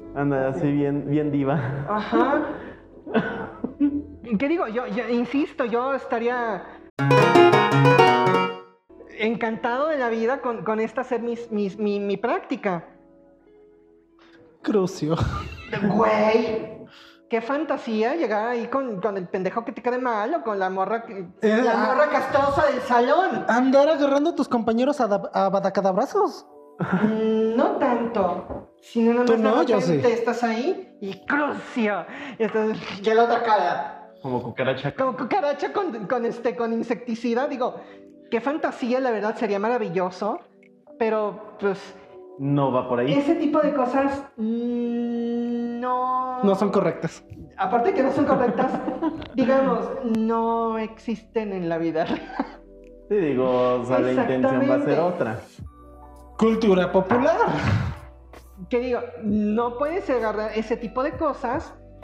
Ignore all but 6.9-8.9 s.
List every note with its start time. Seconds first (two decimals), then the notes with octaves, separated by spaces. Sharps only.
6.99 C#3
7.11 B4
7.17 F3 G#3 A#4
7.35 A#2 F4 G#4
7.52 G#3 F#4 A#4
7.71 C#3 A#4
7.85 B4
7.90 F#3
7.98 F#4 A#4
8.07 B2
8.26 F#3
8.34 A#4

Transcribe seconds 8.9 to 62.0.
encantado de la vida con, con esta ser mis, mis- mi, mi práctica. Crucio. Güey, qué fantasía llegar ahí con, con el pendejo que te quede mal o con la morra, Eh, la ah. morra castrosa del salón. Andar agarrando a tus compañeros a, a badacadabrazos. Mm, No tanto. Sino nada Tú no, yo sí. estás ahí y crucio. Y entonces, ya la otra cara. Como cucaracha. Como cucaracha con, con, este, con insecticida, digo, qué fantasía, la verdad, sería maravilloso, pero pues No va por ahí. ese tipo de cosas mm, no... No son correctas. Aparte de que no son correctas, digamos, no existen en la vida real. Sí, digo, o sea, la intención va a ser otra. Cultura popular. Que digo, no puedes agarrar ese tipo de cosas,